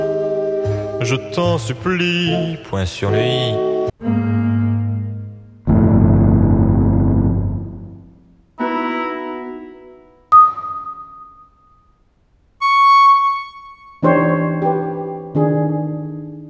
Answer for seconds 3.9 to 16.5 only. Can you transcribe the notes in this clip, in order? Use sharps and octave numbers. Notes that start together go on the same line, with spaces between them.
G#2 A#3
G1 F2 A2 C3
B3 D#4 E4 F#4 B4 A#5
D#6
C#6
E3 D4 D#4 G4 C5 C#5
G4 B4
D#3 D4 G#4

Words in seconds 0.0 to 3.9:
Je t'en supplie, point sur lui,